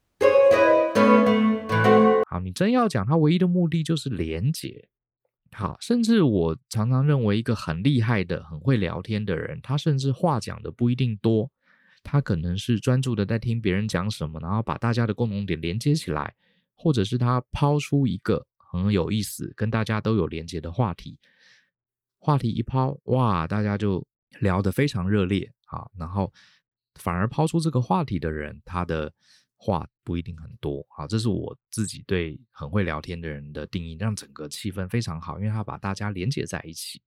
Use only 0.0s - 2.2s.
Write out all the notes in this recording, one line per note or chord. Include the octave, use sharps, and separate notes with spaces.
G#4 C5 C#5
E4 B4 D#5
A3 B3 C#4
A3
A2 E3
A3 C4 F#4